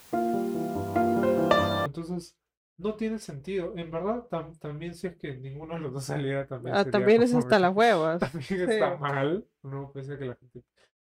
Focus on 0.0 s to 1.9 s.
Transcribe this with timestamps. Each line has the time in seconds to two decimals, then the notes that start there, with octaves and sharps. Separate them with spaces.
0.13 A#3 F4
0.33 G3
0.54 E3
0.75 G2
0.96 A#3 F4
1.16 G3
1.23 C5
1.37 E3
1.51 D5
1.58 G2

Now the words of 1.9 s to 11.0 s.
Entonces, no tiene sentido. En verdad, tam- también si es que ninguno de los dos saliera, también ah, también es hasta las huevas. También está mal, ¿no? Pese a que la gente